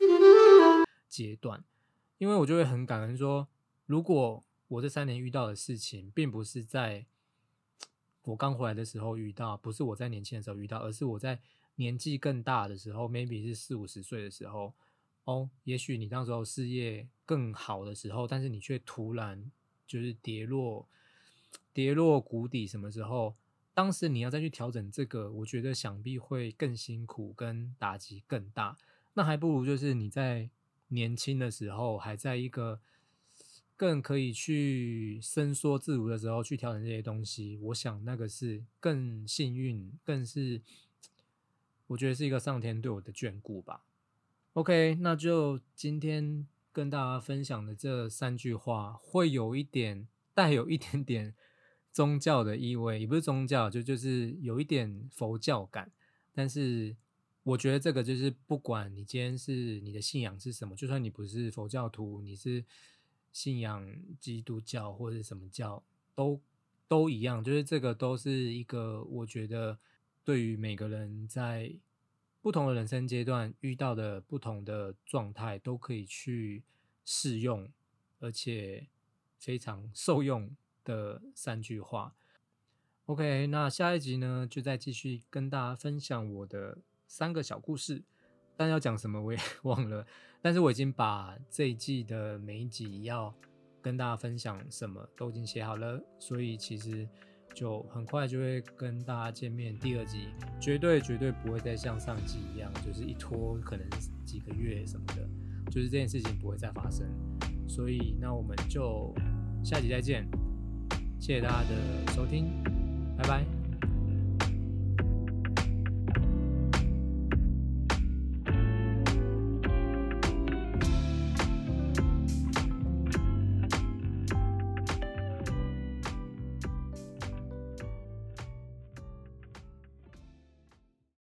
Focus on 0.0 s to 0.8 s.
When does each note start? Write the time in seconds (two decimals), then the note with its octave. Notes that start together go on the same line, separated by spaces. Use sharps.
0.01 G4
0.07 F4
0.20 G4
0.33 A4
0.46 G4
0.59 E4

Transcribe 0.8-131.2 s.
阶段。因为我就会很感恩说，如果我这三年遇到的事情，并不是在我刚回来的时候遇到，不是我在年轻的时候遇到，而是我在 年纪更大的时候，maybe 是四五十岁的时候。哦，也许你那时候事业更好的时候，但是你却突然就是跌落跌落谷底，什么时候？当时你要再去调整这个，我觉得想必会更辛苦，跟打击更大。那还不如就是你在年轻的时候，还在一个更可以去伸缩自如的时候去调整这些东西。我想那个是更幸运，更是我觉得是一个上天对我的眷顾吧。OK，那就今天跟大家分享的这三句话，会有一点带有一点点 宗教的意味，也不是宗教，就就是有一点佛教感。但是我觉得这个就是不管你今天是你的信仰是什么，就算你不是佛教徒，你是信仰基督教或者什么教，都都一样，就是这个都是一个我觉得对于每个人在。不同的人生阶段遇到的不同的状态，都可以去适用，而且非常受用的三句话。OK，那下一集呢，就再继续跟大家分享我的 三个小故事，但要讲什么我也 忘了。但是我已经把这一季的每一集要跟大家分享什么都已经写好了，所以其实就很快就会跟大家见面。第二集绝对绝对不会再像上季一样，就是一拖可能几个月什么的，就是这件事情不会再发生。所以那我们就下集再见，谢谢大家的收听，拜拜。